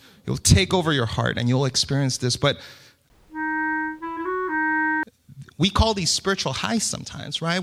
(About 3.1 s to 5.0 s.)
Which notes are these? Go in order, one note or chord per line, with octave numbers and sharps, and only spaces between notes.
D#4
E4
E4
F#4
D#4